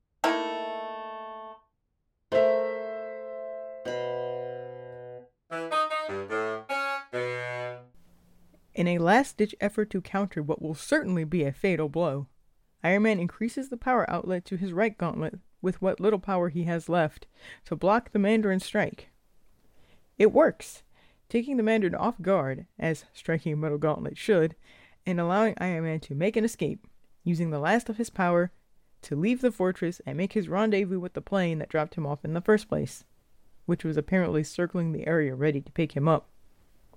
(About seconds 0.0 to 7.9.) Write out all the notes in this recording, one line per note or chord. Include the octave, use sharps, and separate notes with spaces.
A3 A#3 D#4 E4
A3 A#4 C5 E5
B2 B5
E3
D#4
D#4
G2
A2
C#4
B2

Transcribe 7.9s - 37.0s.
In a last ditch effort to counter what will certainly be a fatal blow, Iron Man increases the power outlet to his right gauntlet with what little power he has left to block the Mandarin's strike. It works, taking the Mandarin off guard, as striking a metal gauntlet should, and allowing Iron Man to make an escape, using the last of his power to leave the fortress and make his rendezvous with the plane that dropped him off in the first place, which was apparently circling the area ready to pick him up.